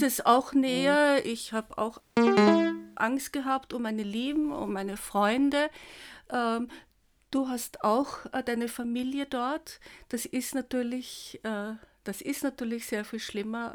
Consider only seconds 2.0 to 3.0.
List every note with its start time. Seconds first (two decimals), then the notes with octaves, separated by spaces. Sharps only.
2.17 A#3
2.27 G4
2.37 G#3
2.47 E4